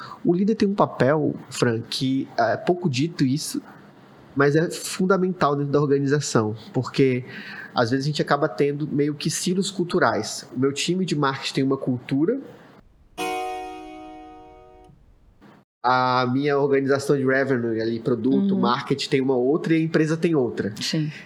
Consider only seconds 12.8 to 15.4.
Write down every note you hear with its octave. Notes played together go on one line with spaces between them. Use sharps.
D#4 F#4 A#4 F#5 C6 D#6